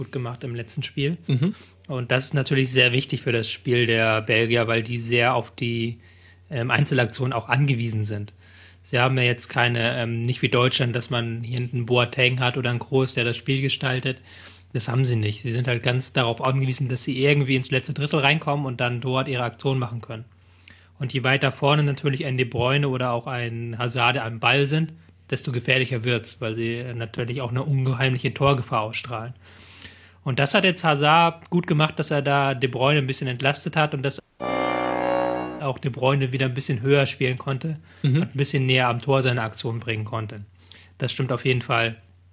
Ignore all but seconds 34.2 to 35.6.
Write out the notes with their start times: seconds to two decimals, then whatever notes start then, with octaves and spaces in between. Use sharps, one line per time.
34.41 B1 C4 D5
34.98 C#5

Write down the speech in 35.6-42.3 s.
auch De Bruyne wieder ein bisschen höher spielen konnte mhm. und ein bisschen näher am Tor seine Aktion bringen konnte. Das stimmt auf jeden Fall.